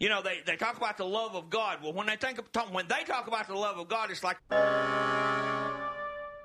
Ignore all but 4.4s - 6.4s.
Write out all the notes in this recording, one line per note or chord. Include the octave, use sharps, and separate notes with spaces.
C3 G#3 C#4 B4 D5 D#5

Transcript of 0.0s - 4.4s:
you know they, they talk about the love of God. Well, when they think of, when they talk about the love of God, it's like